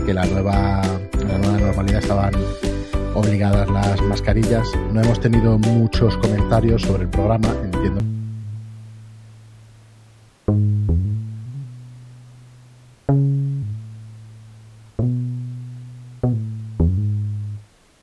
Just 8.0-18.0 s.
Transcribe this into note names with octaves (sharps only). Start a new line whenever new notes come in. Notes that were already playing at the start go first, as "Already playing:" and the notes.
Already playing: A2
G#2
A2
G#2
E2
F#2
G#2
A2
B2
C#3
B2
C#3
G#2
A2
A2
B2
B2
A2
E2
F#2
G#2